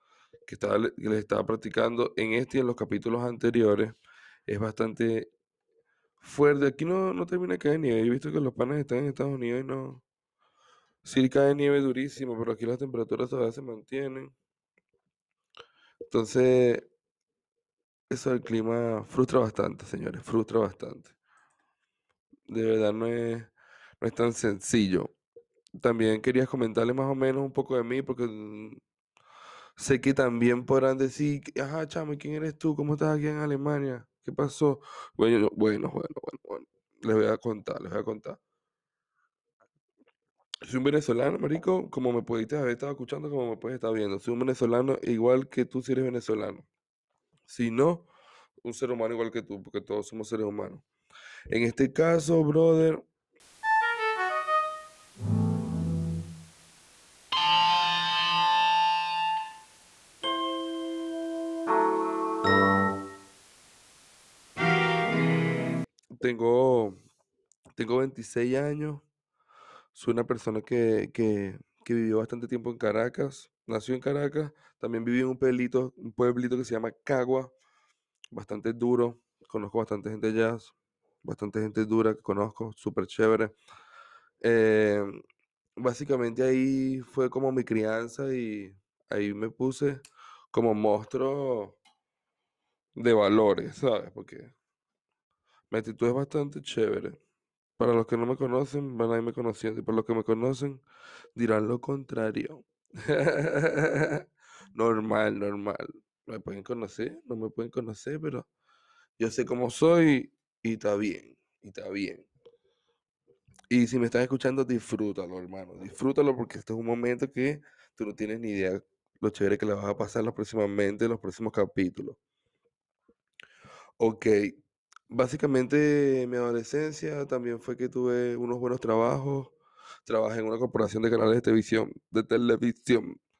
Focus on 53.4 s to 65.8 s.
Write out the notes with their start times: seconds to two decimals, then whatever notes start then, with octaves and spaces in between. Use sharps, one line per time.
53.64 A5
53.81 A#4
53.98 A4
54.17 F#4
54.30 D#5
54.46 D#5
55.17 G#2 B2 E3 G3 A3
55.64 F2 E3
57.33 A5 C6
60.23 E4 C5 G7
61.67 F#3 A3 D4
62.44 G2 G3 A3 E6 A#6
64.58 E3 F#4 G4 A#4 F5
65.08 C3 E3 G#3 A#3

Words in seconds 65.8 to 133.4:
tengo, tengo 26 años. Soy una persona que, que, que vivió bastante tiempo en Caracas. Nació en Caracas. También viví en un pueblito, un pueblito que se llama Cagua. Bastante duro. Conozco bastante gente allá. Bastante gente dura que conozco. Súper chévere. Eh, básicamente ahí fue como mi crianza y ahí me puse como monstruo de valores, ¿sabes? Porque mi actitud es bastante chévere. Para los que no me conocen, van a irme conociendo. Y para los que me conocen, dirán lo contrario. Normal, normal. Me pueden conocer, no me pueden conocer, pero yo sé cómo soy y está bien. Y está bien. Y si me estás escuchando, disfrútalo, hermano. Disfrútalo porque este es un momento que tú no tienes ni idea lo chévere que le vas a pasar los próximamente, en los próximos capítulos. Ok, básicamente mi adolescencia también fue que tuve unos buenos trabajos. Trabajé en una corporación de canales de televisión, de televisión,